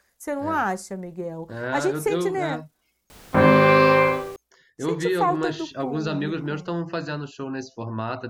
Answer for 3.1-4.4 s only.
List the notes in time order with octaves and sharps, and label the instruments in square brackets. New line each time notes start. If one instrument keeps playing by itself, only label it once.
[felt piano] G#1 [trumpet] C4 [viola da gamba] G4 B4